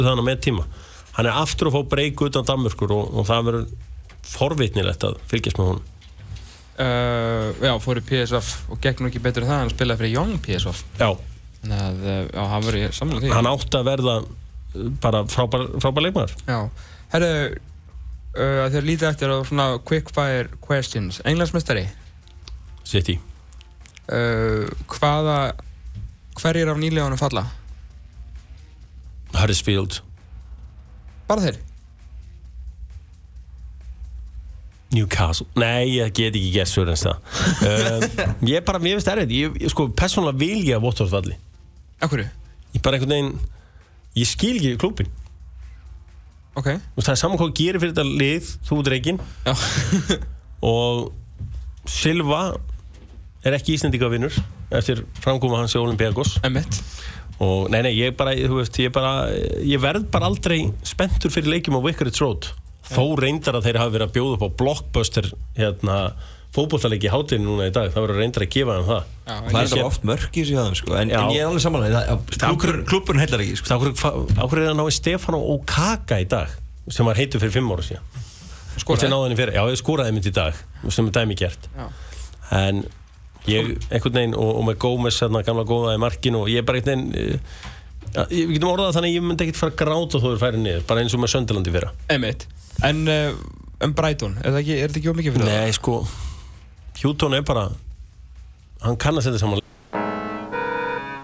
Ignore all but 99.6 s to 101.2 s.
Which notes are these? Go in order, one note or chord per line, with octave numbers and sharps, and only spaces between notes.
B1 G#2 A3
C#3 A#4 B4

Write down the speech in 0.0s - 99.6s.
þannig með tíma hann er aftur að fá breyk utan Danmörkur og, og það verður forvitnilegt að fylgjast með hún uh, Já, fór í PSV og gegn nú ekki betur en það, hann spilaði fyrir Young PSV Já, Þannig að, uh, já, hann verður samanlega því. Hann átti að verða bara frábær, frábær leikmaður. Já, herru, uh, þeir lítið eftir á svona quickfire questions. Englandsmestari, City? Uh, hvaða, hverjir af nýlegunum falla? Huddersfield. Bara þeir? Newcastle. Nei, ég get ekki gert svo eins það um, Ég er bara, mér finnst erfið ég, ég, sko, persónulega vil ég að Watford valli Akkurru? Ég bara einhvern veginn Ég skil ekki klúpin Ok. Það er saman hvað gerir fyrir þetta lið Þú ert reygin Og Silva er ekki Íslendingavinnur eftir framkoma hans í Olympiakos og nei, nei, ég bara, þú veist, ég bara ég verð bara aldrei spenntur fyrir leikjum á Vicarage Road þó reyndar að þeir hafi verið að bjóða upp á blockbuster hérna, fótbollaleiki í hátinu núna í dag, það verður reyndar að gefa þeim það Það er þetta oft mörk í sig að þeim sko. en, Já. en ég er alveg samanlega Klubburinn heillar ekki sko. Það ákveður er að ná í Stefano Okaka í dag sem var heitur fyrir fimm ára síðan Skoraði? Náði Já, ég skoraði mynd í dag sem er dæmi gert Já. en ég, einhvern veginn og, og með Gómez, hérna, gamla góða í markinu og ég bara einhvern veginn ja, ég- við getum orðað það þannig að ég myndi ekkert fara gráta þó þeir færi niður, bara eins og með Söndelandi fyrra. Emmett En um er það ekki, er þetta ekki ómikið fyrir Nei, sko Hjúton er bara hann kann að setja saman